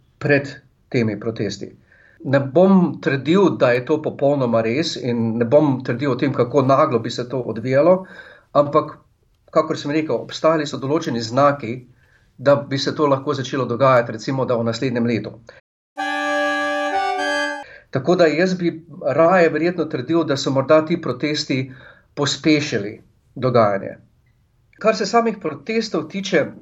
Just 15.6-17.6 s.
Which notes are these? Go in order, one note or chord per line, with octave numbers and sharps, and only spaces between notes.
D4 D5 G5 G#5
G4 F#5
D4 G#5 G6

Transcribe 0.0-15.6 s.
pred temi protesti. Ne bom trdil, da je to popolnoma res in ne bom trdil o tem, kako naglo bi se to odvijalo, ampak, kakor sem rekel, obstali so določeni znaki, da bi se to lahko začelo dogajati, recimo, v naslednjem letu.